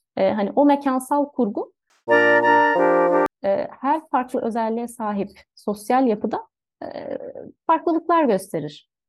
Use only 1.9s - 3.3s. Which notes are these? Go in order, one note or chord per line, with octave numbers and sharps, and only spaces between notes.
A#2 D4 A#4 D5 A#5
D4 A#4 D5 A#5
F3 D4 G4 A#4
D4 G4 A#4